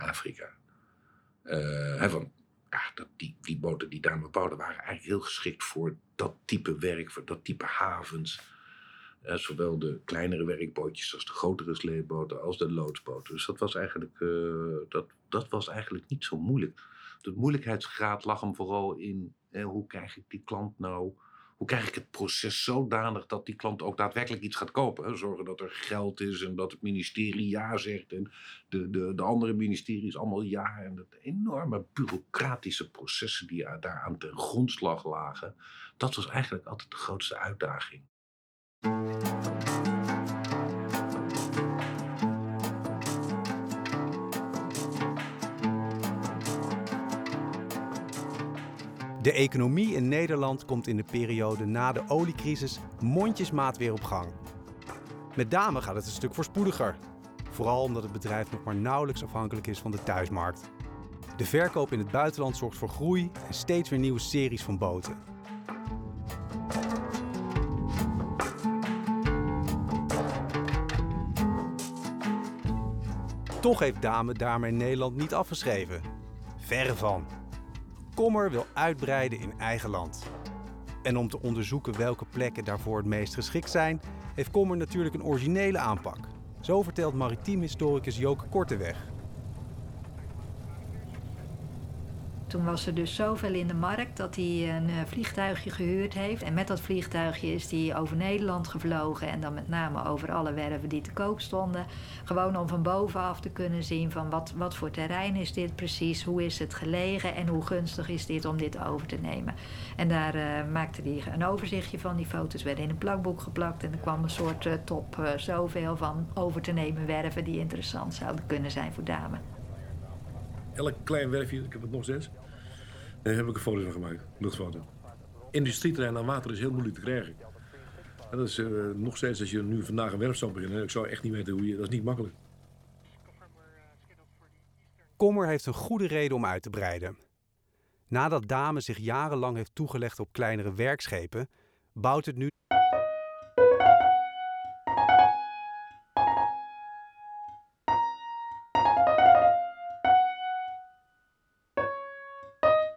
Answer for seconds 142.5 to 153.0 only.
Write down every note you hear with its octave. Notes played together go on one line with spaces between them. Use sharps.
F#5
D#5
B4
C#5
F#5
F5
F#5
A#5
G#5
F#5
G#5
G#5
A#5
G#5
A#5
A#5
G#5
F5
D#5
F#5
F5
D#5
F5
F#5
C#5
D#5